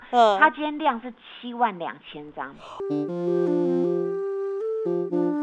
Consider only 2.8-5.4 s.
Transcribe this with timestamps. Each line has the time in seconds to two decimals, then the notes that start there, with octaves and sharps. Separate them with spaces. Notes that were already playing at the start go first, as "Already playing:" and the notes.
Already playing: G4
2.90 D3
3.08 F3 F4
3.27 G4
3.47 D4
3.65 C4
3.84 G4
4.61 A4
4.85 F3 G4
5.11 F3 D4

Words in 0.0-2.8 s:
嗯。它今天量是七万两千张，